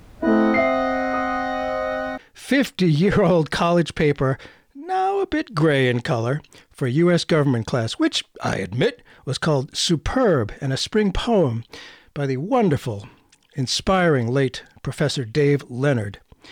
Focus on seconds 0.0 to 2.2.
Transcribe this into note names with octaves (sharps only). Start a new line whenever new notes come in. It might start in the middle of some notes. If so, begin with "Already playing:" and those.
A3 C4 E4 D#5 F#5
E5 C7
D#6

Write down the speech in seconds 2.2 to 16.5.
50 year old college paper, now a bit gray in color, for U.S. government class, which, I admit, was called Superb and a Spring Poem by the wonderful, inspiring late Professor Dave Leonard.